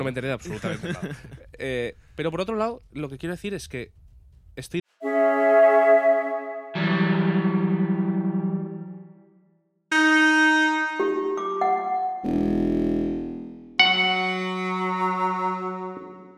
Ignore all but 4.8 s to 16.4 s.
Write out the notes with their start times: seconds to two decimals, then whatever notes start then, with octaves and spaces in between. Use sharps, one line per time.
5.02 C#4 G#4 E5
6.75 E3 F#3 G3
9.92 D#4
11.00 G4
11.37 D6
11.61 F#5
12.24 E1
13.80 F#3 F#5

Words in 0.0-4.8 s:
me enteré de absolutamente nada. Eh, pero por otro lado, lo que quiero decir es que estoy